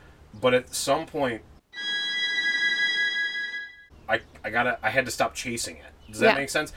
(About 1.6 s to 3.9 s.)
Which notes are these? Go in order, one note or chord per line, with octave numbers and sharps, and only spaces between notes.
G#6 B6